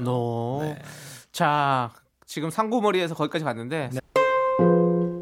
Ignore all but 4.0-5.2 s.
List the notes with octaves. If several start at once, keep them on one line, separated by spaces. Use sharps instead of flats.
C5
F3 G#4 B4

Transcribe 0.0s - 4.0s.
너. 자, 지금 상고머리에서 거기까지 갔는데 네네.